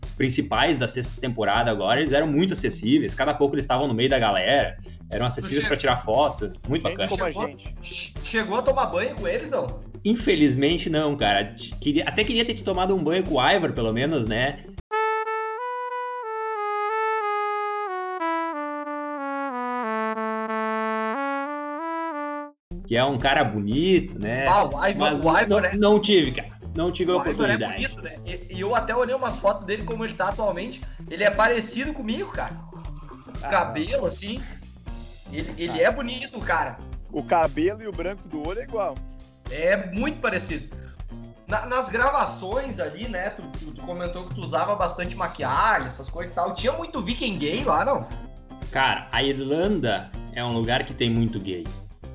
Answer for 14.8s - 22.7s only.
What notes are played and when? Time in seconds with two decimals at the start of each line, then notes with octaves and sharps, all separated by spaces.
14.92 A4
15.26 A4
15.58 B4
15.91 B4
16.23 A4
16.56 G#4
16.90 A4
17.21 G#4
17.88 F#4
18.20 E4
18.53 D4
18.85 D4
19.18 C#4
19.51 B3
19.84 A3
20.15 A3
20.48 A3
21.14 C#4
21.46 D4
21.79 E4
22.12 D4